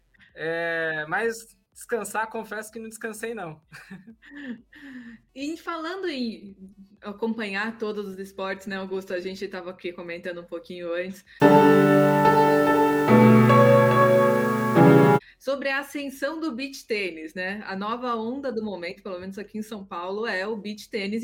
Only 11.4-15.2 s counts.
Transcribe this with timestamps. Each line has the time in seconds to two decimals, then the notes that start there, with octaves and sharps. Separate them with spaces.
11.41 D3 G3 A4
12.25 A4
12.67 A4
13.08 B2 A3
13.49 C#5
13.91 C#5
14.75 C#3 E3 G3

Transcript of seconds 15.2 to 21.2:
sobre a ascensão do beach tênis, né? A nova onda do momento, pelo menos aqui em São Paulo, é o beach tênis